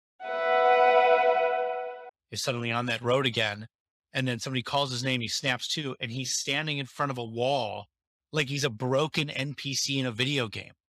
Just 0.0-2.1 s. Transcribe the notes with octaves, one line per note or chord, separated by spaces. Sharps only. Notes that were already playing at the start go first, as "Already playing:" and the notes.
B4 E5 F#5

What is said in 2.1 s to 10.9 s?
is suddenly on that road again. And then somebody calls his name, he snaps to, and he's standing in front of a wall like he's a broken NPC in a video game